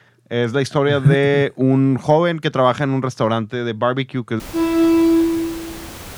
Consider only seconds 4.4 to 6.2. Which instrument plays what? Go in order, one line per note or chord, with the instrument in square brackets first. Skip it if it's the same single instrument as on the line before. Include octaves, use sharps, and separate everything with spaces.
[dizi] E4